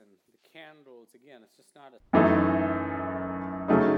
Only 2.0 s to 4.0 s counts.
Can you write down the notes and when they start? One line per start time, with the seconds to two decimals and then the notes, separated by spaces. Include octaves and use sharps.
2.13 F#2 E3 A3 D#4
3.68 C#3 F#3 A3 D#4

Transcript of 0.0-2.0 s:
and the candles. Again, it's just not a